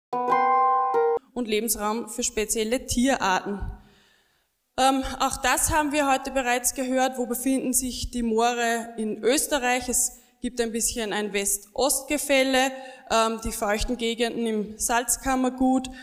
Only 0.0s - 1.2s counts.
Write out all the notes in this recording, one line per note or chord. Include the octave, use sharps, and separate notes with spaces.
B3
B4 G5 C6
A#4